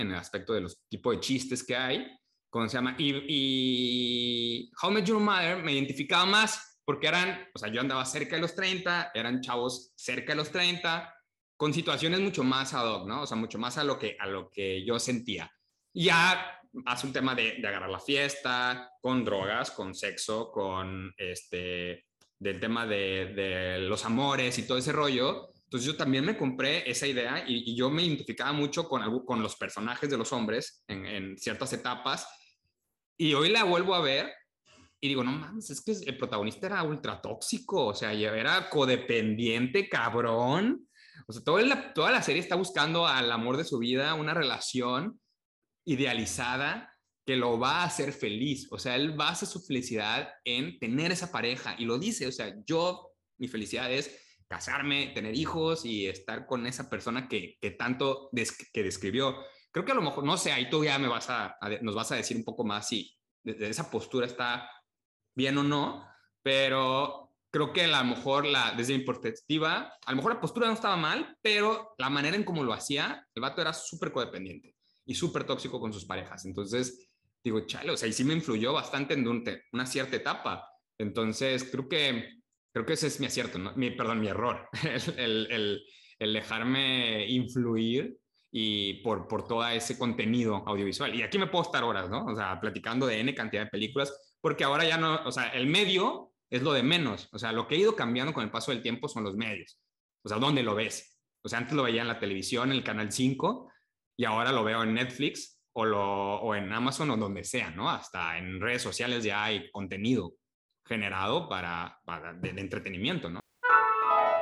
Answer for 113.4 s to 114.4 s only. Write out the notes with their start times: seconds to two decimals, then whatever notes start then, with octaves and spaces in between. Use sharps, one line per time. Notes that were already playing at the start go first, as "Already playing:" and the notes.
113.64 B4
113.69 A4 C#6 E6
113.86 A4
114.02 B5 D#6
114.10 E5 G#5
114.18 D#5 F#5
114.26 E5